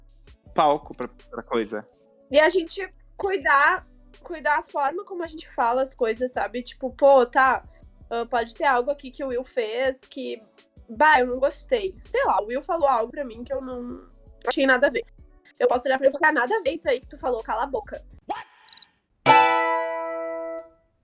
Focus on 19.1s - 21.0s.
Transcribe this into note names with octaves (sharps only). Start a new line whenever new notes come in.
E4 B4 A5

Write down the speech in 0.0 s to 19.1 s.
palco pra, pra coisa. E a gente cuidar cuidar a forma como a gente fala as coisas, sabe? Tipo, pô, tá, uh, pode ter algo aqui que o Will fez que, bah, eu não gostei. Sei lá, o Will falou algo pra mim que eu não achei nada a ver. Eu posso olhar pra ele e falar, nada a ver isso aí que tu falou, cala a boca.